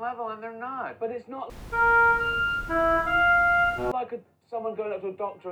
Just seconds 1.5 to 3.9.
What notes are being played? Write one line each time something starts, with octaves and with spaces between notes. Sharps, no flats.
A#4
F6
E4
F5
B2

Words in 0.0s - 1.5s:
level, and they're not. But it's not